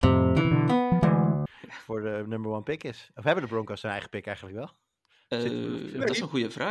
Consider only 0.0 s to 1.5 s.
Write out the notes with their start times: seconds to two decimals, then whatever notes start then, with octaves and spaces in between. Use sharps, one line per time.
0.03 F2 A2 C3
0.36 D3 E3
0.45 C3
0.51 B2 D3
0.69 B3
0.92 F3
1.02 D2 E3 G#3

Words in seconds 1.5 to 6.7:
voor de number one pick is. Of hebben de Broncos zijn eigen pick eigenlijk wel? Eh, dat is een goede vraag.